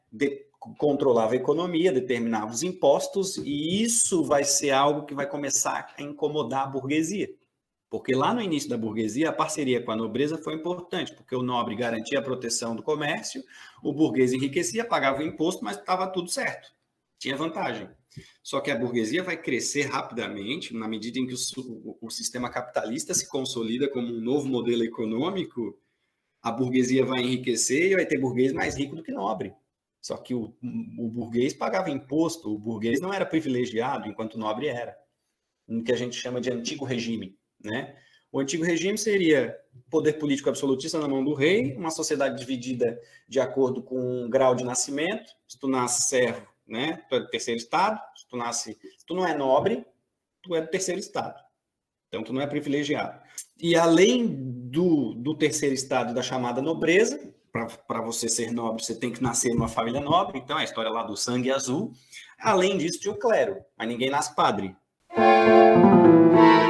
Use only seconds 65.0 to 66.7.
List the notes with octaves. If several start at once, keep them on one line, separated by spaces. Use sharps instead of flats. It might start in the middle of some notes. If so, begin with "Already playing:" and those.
A3 F4 C#5 G5
A3
F3
G3
F3
E3
E3 A3 E4 A#4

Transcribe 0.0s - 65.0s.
De, controlava a economia, determinava os impostos, e isso vai ser algo que vai começar a incomodar a burguesia. Porque lá no início da burguesia, a parceria com a nobreza foi importante, porque o nobre garantia a proteção do comércio, o burguês enriquecia, pagava o imposto, mas estava tudo certo, tinha vantagem. Só que a burguesia vai crescer rapidamente, na medida em que o, o, o sistema capitalista se consolida como um novo modelo econômico, a burguesia vai enriquecer e vai ter burguês mais rico do que nobre. Só que o, o burguês pagava imposto, o burguês não era privilegiado, enquanto o nobre era. No que a gente chama de antigo regime, né? O antigo regime seria poder político absolutista na mão do rei, uma sociedade dividida de acordo com o grau de nascimento. Se tu nasce servo, né, tu é do terceiro estado. Se tu nasce, se tu não é nobre, tu é do terceiro estado. Então tu não é privilegiado. E além do, do terceiro estado da chamada nobreza. Para você ser nobre, você tem que nascer numa família nobre. Então, é a história lá do sangue azul. Além disso, tinha o clero. Mas ninguém nasce padre,